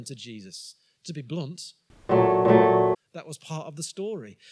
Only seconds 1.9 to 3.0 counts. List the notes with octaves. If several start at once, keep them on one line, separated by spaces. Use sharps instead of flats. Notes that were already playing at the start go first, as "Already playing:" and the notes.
A#2 F#3 A3
A#2 F#3 A3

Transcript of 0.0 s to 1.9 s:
to Jesus, to be blunt.